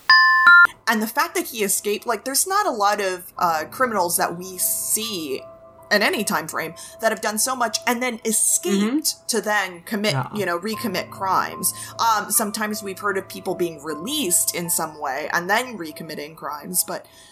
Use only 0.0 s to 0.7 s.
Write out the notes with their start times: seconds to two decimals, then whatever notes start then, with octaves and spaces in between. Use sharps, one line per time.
0.09 C6 A6
0.47 F6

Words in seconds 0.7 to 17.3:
and the fact that he escaped. Like, there's not a lot of uh, criminals that we see in any time frame that have done so much and then escaped to then commit Yeah. you know recommit crimes um sometimes we've heard of people being released in some way and then recommitting crimes but